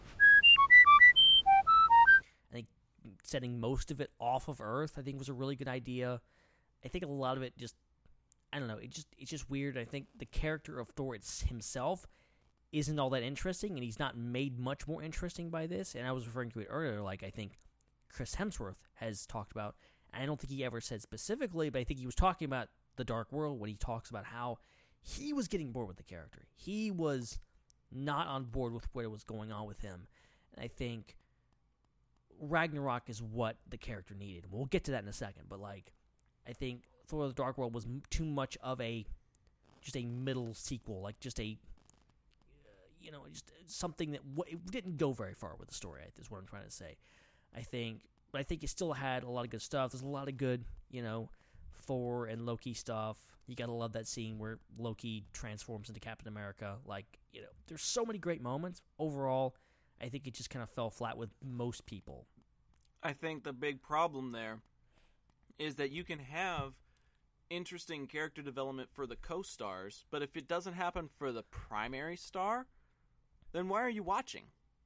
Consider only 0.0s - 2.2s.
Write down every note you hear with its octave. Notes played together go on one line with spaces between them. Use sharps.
G#6
F7
C#6
B6
D6
B6
G7
G5
E6
A#5
G6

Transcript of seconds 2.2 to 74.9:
I think setting most of it off of Earth, I think, was a really good idea. I think a lot of it just, I don't know, it just it's just weird. I think the character of Thor himself isn't all that interesting, and he's not made much more interesting by this. And I was referring to it earlier, like I think Chris Hemsworth has talked about. And I don't think he ever said specifically, but I think he was talking about the Dark World when he talks about how he was getting bored with the character. He was not on board with what was going on with him. And I think Ragnarok is what the character needed. We'll get to that in a second, but like I think Thor: of The Dark World was too much of a just a middle sequel, like just a uh, you know, just something that w- it didn't go very far with the story. Is what I'm trying to say. I think, but I think it still had a lot of good stuff. There's a lot of good, you know, Thor and Loki stuff. You gotta love that scene where Loki transforms into Captain America. Like, you know, there's so many great moments. Overall, I think it just kind of fell flat with most people. I think the big problem there is that you can have interesting character development for the co-stars, but if it doesn't happen for the primary star, then why are you watching?